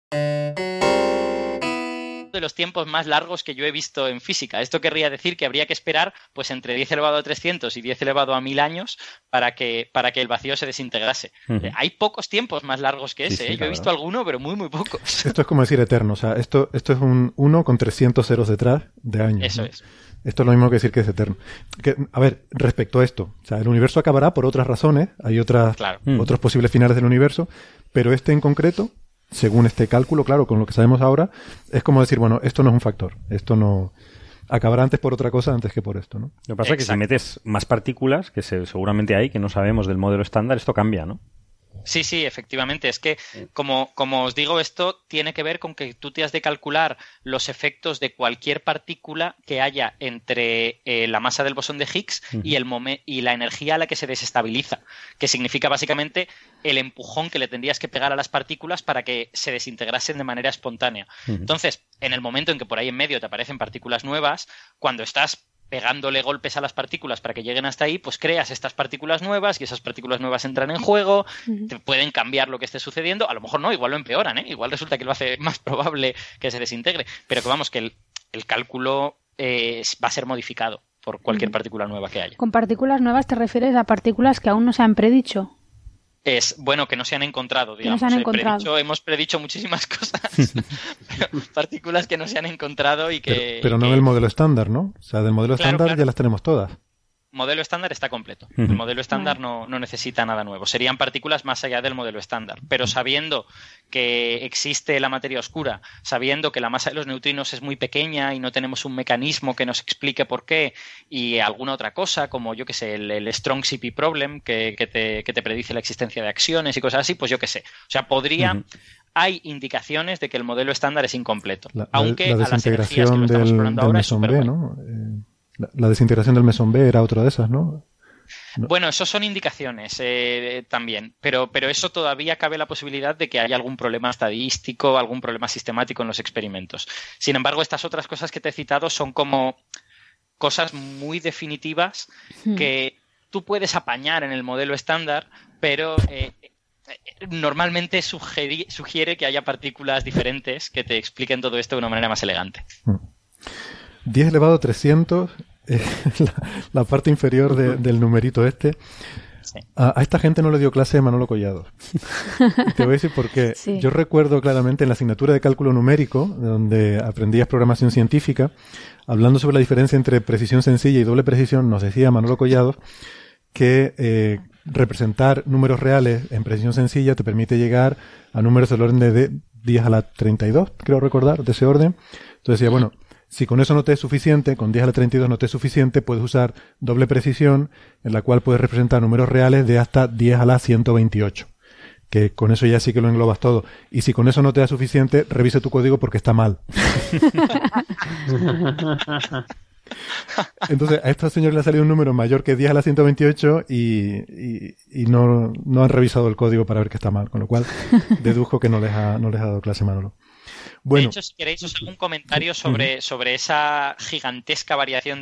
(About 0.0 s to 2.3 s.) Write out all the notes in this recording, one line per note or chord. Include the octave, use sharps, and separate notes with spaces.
D3
F#3
C#2 G3 C4 A#4 C#6
B3 E4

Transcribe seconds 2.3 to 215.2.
de los tiempos más largos que yo he visto en física. Esto querría decir que habría que esperar pues entre 10 elevado a 300 y 10 elevado a 1000 años para que, para que el vacío se desintegrase. Hay pocos tiempos más largos que ese. ¿eh? yo he visto alguno, pero muy, muy pocos. Esto es como decir eterno. O sea, esto, esto es un 1 con 300 ceros detrás de años. Eso es. Esto es lo mismo que decir que es eterno. a ver, respecto a esto, o sea, el universo acabará por otras razones, hay otras, mm. otros posibles finales del universo, pero este en concreto, según este cálculo, claro, con lo que sabemos ahora, es como decir, bueno, esto no es un factor, esto no acabará antes por otra cosa antes que por esto, ¿no? Lo que pasa es que si metes más partículas, que seguramente hay, que no sabemos del modelo estándar, esto cambia, ¿no? Sí, sí, efectivamente. Es que, como, como os digo, esto tiene que ver con que tú te has de calcular los efectos de cualquier partícula que haya entre eh, la masa del bosón de Higgs y, el y la energía a la que se desestabiliza, que significa básicamente el empujón que le tendrías que pegar a las partículas para que se desintegrasen de manera espontánea. Entonces, en el momento en que por ahí en medio te aparecen partículas nuevas, cuando estás pegándole golpes a las partículas para que lleguen hasta ahí, pues creas estas partículas nuevas y esas partículas nuevas entran en juego, te pueden cambiar lo que esté sucediendo, a lo mejor no, igual lo empeoran, ¿eh? igual resulta que lo hace más probable que se desintegre, pero que vamos, que el, cálculo eh, va a ser modificado por cualquier partícula nueva que haya. ¿Con partículas nuevas te refieres a partículas que aún no se han predicho? Es bueno que no se han encontrado, digamos. hemos predicho muchísimas cosas, partículas que no se han encontrado y que. Pero, no del modelo estándar, ¿no? O sea, del modelo estándar ya las tenemos todas modelo estándar está completo. El modelo estándar no, necesita nada nuevo. Serían partículas más allá del modelo estándar. Pero sabiendo que existe la materia oscura, sabiendo que la masa de los neutrinos es muy pequeña y no tenemos un mecanismo que nos explique por qué, y alguna otra cosa, como yo que sé, el, Strong CP Problem, que, te, predice la existencia de acciones y cosas así, pues yo que sé. O sea, podría. Hay indicaciones de que el modelo estándar es incompleto. aunque a las energías que lo estamos explorando ahora es ¿no? La, desintegración del mesón B era otra de esas, ¿no? Bueno, eso son indicaciones eh, también, pero, pero eso todavía cabe la posibilidad de que haya algún problema estadístico, algún problema sistemático en los experimentos. Sin embargo, estas otras cosas que te he citado son como cosas muy definitivas hmm. que tú puedes apañar en el modelo estándar, pero eh, normalmente sugiere que haya partículas diferentes que te expliquen todo esto de una manera más elegante. 10 hmm. elevado a 300 la, parte inferior del numerito este. A, esta gente no le dio clase de Manolo Collado. te voy a decir por qué. Yo recuerdo claramente en la asignatura de cálculo numérico, donde aprendías programación científica, hablando sobre la diferencia entre precisión sencilla y doble precisión, nos decía Manolo Collado que eh, representar números reales en precisión sencilla te permite llegar a números del orden de, 10 a la 32, creo recordar, de ese orden. Entonces decía, bueno, si con eso no te es suficiente, con 10 a la 32 no te es suficiente, puedes usar doble precisión, en la cual puedes representar números reales de hasta 10 a la 128. Que con eso ya sí que lo englobas todo. Y si con eso no te da suficiente, revise tu código porque está mal. Entonces, a estos señores le ha salido un número mayor que 10 a la 128 y, y, no, han revisado el código para ver que está mal, con lo cual dedujo que no les ha, no les ha dado clase Manolo. Bueno. De hecho, si queréis, os hago un comentario sobre, sobre esa gigantesca variación